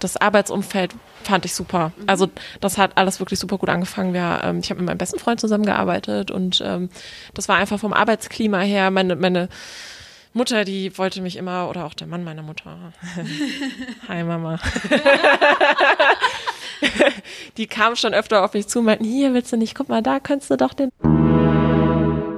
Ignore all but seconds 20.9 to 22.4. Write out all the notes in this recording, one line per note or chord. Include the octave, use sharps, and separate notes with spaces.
D#2 E3 G#3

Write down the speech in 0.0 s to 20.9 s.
das Arbeitsumfeld fand ich super. Mhm. Also das hat alles wirklich super gut angefangen. Wir, ähm, ich habe mit meinem besten Freund zusammengearbeitet und ähm, das war einfach vom Arbeitsklima her. Meine, meine Mutter, die wollte mich immer, oder auch der Mann meiner Mutter. Hi Mama. die kam schon öfter auf mich zu und meinten, hier willst du nicht, guck mal, da könntest du doch den